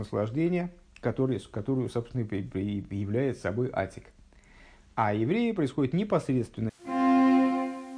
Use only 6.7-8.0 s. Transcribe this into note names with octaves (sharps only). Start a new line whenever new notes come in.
C4 F4